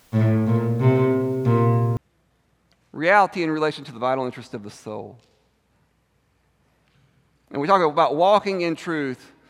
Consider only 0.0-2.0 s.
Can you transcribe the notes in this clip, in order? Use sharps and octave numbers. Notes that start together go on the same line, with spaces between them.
A2
A#2
C3
A#2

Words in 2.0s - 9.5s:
Reality in relation to the vital interest of the soul. And we talk about walking in truth.